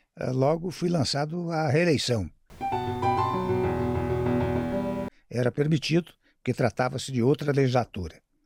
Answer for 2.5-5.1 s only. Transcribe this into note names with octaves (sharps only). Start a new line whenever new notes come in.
G5
B2 F#5 A5
B2
B2 G5 B5
B2 A5 C6
F#3
B2
E2
B2
E2
B2
E2
E2
E2
G3